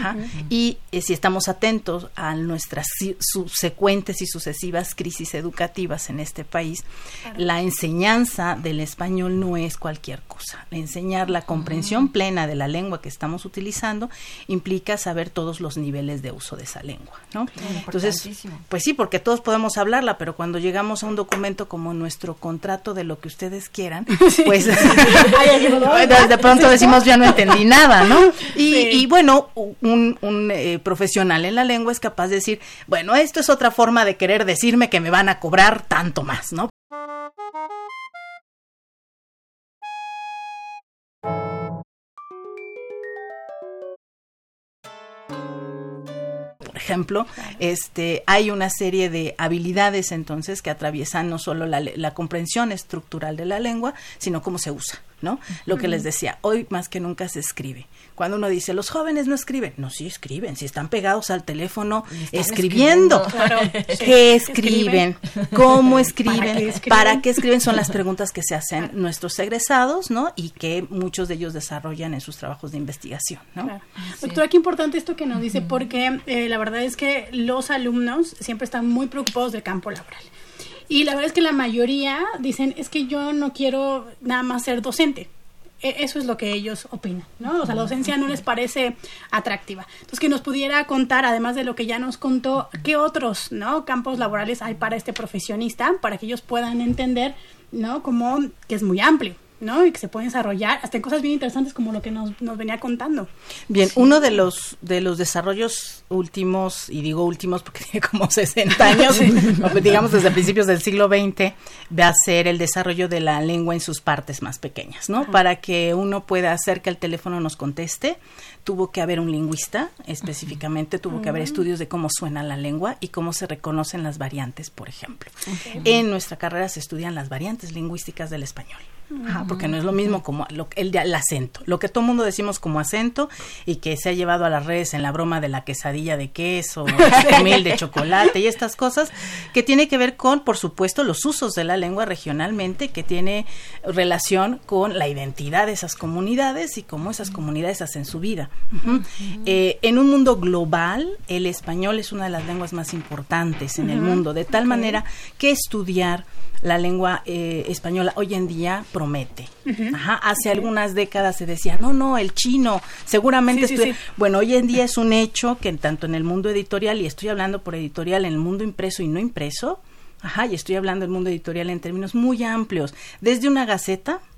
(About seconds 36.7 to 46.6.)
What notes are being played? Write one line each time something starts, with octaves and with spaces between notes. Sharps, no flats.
D4
D4
G#4
D#4
G#4
C6
F5
G#5
F1 G#2 E3 A4 C#5 E5 G#5
D6
F#4
G#4
D7
B4
G#4
A#6
G5
E5
D5
F#4
C#5
G#3 A3 A4
D3 F#3 C#4 G#4 C5
B3 D5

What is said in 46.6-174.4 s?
Por ejemplo, este, hay una serie de habilidades entonces que atraviesan no solo la, la comprensión estructural de la lengua, sino cómo se usa. ¿no? Lo que les decía, hoy más que nunca se escribe. Cuando uno dice, los jóvenes no escriben, no, sí escriben, si están pegados al teléfono escribiendo. ¿Qué escriben? ¿Cómo escriben? ¿Para qué escriben? Son las preguntas que se hacen nuestros egresados, ¿no? Y que muchos de ellos desarrollan en sus trabajos de investigación, ¿no? Doctora, qué importante esto que nos dice, porque eh, la verdad es que los alumnos siempre están muy preocupados del campo laboral. Y la verdad es que la mayoría dicen, es que yo no quiero nada más ser docente. E, eso es lo que ellos opinan, ¿no? O sea, la docencia no les parece atractiva. Entonces, que nos pudiera contar, además de lo que ya nos contó, qué otros, ¿no? Campos laborales hay para este profesionista, para que ellos puedan entender, ¿no? Como que es muy amplio. ¿No? Y que se pueden desarrollar hasta en cosas bien interesantes como lo que nos, nos venía contando. Bien, uno de los de los desarrollos últimos, y digo últimos porque tiene como 60 años, digamos desde principios del siglo XX, va a ser el desarrollo de la lengua en sus partes más pequeñas, ¿no? Para que uno pueda hacer que el teléfono nos conteste, tuvo que haber un lingüista específicamente, tuvo que haber estudios de cómo suena la lengua y cómo se reconocen las variantes, por ejemplo. En nuestra carrera se estudian las variantes lingüísticas del español porque no es lo mismo como el, el, acento. Lo que todo mundo decimos como acento y que se ha llevado a las redes en la broma de la quesadilla de queso, mil de chocolate y estas cosas, que tiene que ver con, por supuesto, los usos de la lengua regionalmente, que tiene relación con la identidad de esas comunidades y cómo esas comunidades hacen su vida. Eh, en un mundo global, el español es una de las lenguas más importantes en el mundo, de tal manera que estudiar la lengua eh, española hoy en día promete. hace algunas décadas se decía, no, no, el chino, seguramente. Bueno, hoy en día es un hecho que tanto en el mundo editorial, y estoy hablando por editorial, en el mundo impreso y no impreso, ajá, y estoy hablando del mundo editorial en términos muy amplios, desde una gaceta,